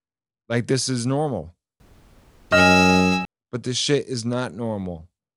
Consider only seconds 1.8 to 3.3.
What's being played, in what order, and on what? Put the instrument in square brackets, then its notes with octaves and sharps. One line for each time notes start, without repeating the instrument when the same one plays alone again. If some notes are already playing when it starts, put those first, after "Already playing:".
[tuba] F#2 [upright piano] D#5 F6 [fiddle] G#5 E6